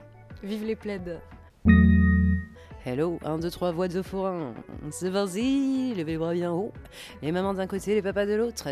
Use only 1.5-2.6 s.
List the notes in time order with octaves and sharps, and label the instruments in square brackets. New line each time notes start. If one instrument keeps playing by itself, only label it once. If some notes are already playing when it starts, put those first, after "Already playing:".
[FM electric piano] E2 F#3 A3 D#6 A#6